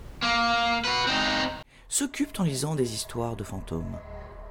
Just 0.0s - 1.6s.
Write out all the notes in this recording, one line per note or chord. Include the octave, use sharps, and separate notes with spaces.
A#3
F#4 B4
C4 D#4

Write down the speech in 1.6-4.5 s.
s'occupent en lisant des histoires de fantômes.